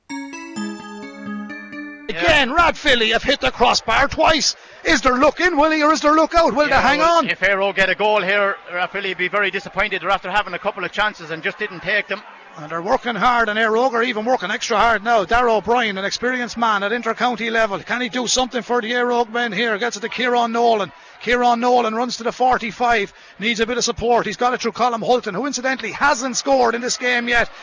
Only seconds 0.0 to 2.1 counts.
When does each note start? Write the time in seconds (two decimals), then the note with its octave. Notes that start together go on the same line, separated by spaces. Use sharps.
0.10 C#4 A#5
0.33 E4 B5
0.56 G#3 A5
0.80 G#3
1.03 C#4
1.26 G#3
1.49 D4
1.72 D4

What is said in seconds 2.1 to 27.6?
again. Philly have hit the crossbar twice. Is there look in, Willie, or is there look out? Will Yeah, they hang well, on? If Éire Óg get a goal here, Rathvilly be very disappointed. They're after having a couple of chances and just didn't take them. And they're working hard, and are even working extra hard now. Darragh O'Brien, an experienced man at inter-county level. Can he do something for the Air men here? Gets it to Kieran Nolan. Kieran Nolan runs to the 45, needs a bit of support. He's got it through Colin Hulton, who incidentally hasn't scored in this game yet.